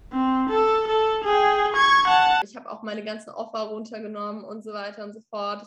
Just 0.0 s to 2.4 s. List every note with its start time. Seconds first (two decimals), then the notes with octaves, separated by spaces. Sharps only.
0.13 C4
0.50 A4
0.88 A4
1.24 G#4 G5
1.73 C#6 G#6
2.07 F#5 A5